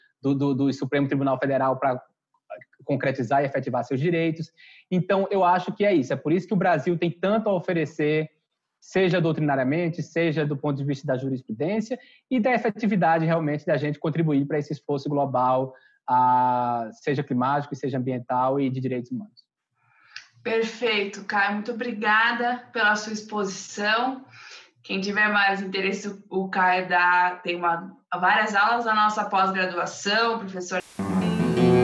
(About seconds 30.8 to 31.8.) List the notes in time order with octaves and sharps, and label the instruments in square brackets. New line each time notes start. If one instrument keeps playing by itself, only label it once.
[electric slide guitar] G2
F#2
[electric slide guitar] F2 [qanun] A3
[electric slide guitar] E2 [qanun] B2
[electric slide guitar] F2 [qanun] B2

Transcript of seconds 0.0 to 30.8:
do, do, do Supremo Tribunal Federal para concretizar e efetivar seus direitos. Então, eu acho que é isso. É por isso que o Brasil tem tanto a oferecer, seja doutrinariamente, seja do ponto de vista da jurisprudência e da efetividade realmente da gente contribuir para esse esforço global, seja climático, seja ambiental e de direitos humanos. Perfeito, Caio. Muito obrigada pela sua exposição. Quem tiver mais interesse, o Caio dá, tem uma, várias aulas da nossa pós-graduação, professor